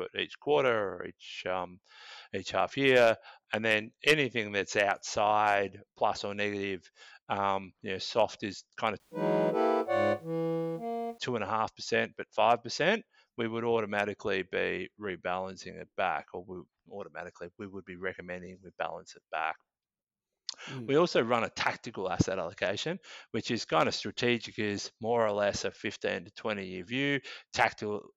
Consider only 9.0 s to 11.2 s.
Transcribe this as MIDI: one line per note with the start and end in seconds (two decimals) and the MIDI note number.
9.14 9.50 52
9.14 9.50 54
9.14 9.50 56
9.14 9.50 63
9.14 9.50 71
9.52 9.81 58
9.52 9.81 64
9.52 9.81 67
9.52 9.81 69
9.52 9.81 71
9.88 10.12 44
9.88 10.12 65
9.88 10.12 73
9.88 10.12 74
9.88 10.12 78
10.21 10.76 52
10.77 11.10 58